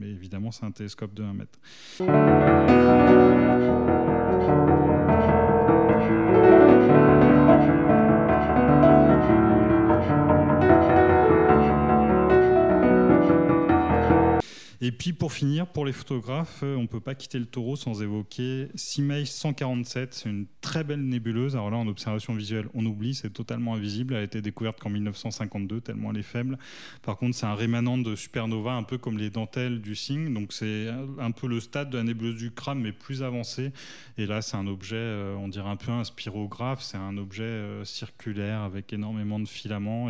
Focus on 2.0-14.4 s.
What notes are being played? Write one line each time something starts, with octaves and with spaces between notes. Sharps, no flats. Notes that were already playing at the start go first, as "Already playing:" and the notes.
Already playing: F#3
D3
A3
E2
D4
E2
B2 B3
B1
D4
F#3 B3
B2
B2
E1
E2
E1
F#3
D3
E2
F#1
E1 A3
E1
E1
E3
A1
A2
F#3
A4
F#4
A2 E4
D4
F#3 B3
D3
A3
D2
B3
D3
A1 E4
E3
A1 A3
E3
D2 A3
D2
B3
D3
E4
D2
B1 F#4
A2
B1
A2
F#1
D3
F#1
F#1
F#4
E2 E4
E2
F#4
E2
A4
E3
D2
D2
D2
F#3
B2 F#4
B2
E4
B1
B3
F#3
E3 D4
E3
E3
E2
E1
E3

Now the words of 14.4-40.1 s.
Et puis pour finir, pour les photographes, euh, on ne peut pas quitter le taureau sans évoquer CIMAI 147. C'est une très belle nébuleuse. Alors là, en observation visuelle, on oublie, c'est totalement invisible. Elle a été découverte qu'en 1952, tellement elle est faible. Par contre, c'est un rémanent de supernova, un peu comme les dentelles du cygne. Donc c'est un peu le stade de la nébuleuse du crâne, mais plus avancé. Et là, c'est un objet, euh, on dirait un peu un spirographe. C'est un objet euh, circulaire avec énormément de filaments.